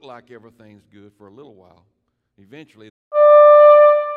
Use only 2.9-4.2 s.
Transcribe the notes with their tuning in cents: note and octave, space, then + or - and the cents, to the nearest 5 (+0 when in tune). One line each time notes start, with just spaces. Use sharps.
D5 +15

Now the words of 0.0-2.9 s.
like everything's good for a little while. Eventually,